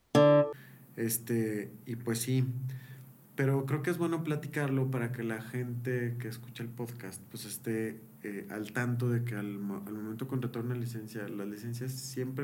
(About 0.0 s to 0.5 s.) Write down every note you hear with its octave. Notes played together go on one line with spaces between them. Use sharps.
D3